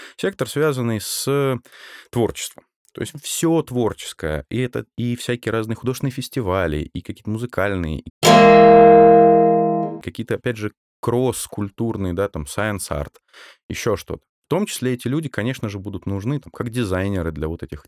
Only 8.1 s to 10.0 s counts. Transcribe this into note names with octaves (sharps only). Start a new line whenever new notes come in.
E3 G#3 A#3